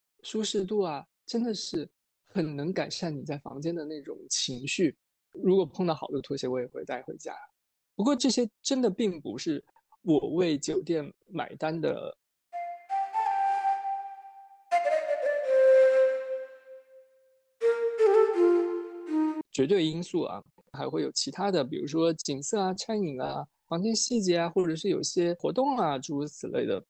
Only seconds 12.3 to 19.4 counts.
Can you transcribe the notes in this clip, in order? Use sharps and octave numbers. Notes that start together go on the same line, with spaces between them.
F5
G5
A5
G5
F5
D5
D#5
D5
C5
D5
C5
A#4
A4
G4
A4
F4
D#4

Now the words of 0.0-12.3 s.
舒适度啊，真的是很能改善你在房间的那种情绪。如果碰到好的拖鞋，我也会带回家。不过这些真的并不是我为酒店买单的。